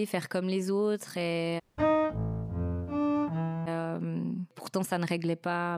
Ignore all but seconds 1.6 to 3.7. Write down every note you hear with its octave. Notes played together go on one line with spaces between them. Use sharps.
D#4
A1
F2
D4
E3